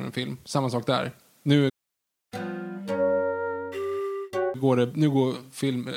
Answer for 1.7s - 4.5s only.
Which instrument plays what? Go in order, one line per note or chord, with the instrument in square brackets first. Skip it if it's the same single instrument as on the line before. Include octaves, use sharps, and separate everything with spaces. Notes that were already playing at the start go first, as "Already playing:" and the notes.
[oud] F3 B3 [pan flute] G3
[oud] F#2 C#4 [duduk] A#4
[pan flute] G4
[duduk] F#4 [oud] G4 C#5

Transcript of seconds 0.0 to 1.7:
en film. Samma sak där. Nu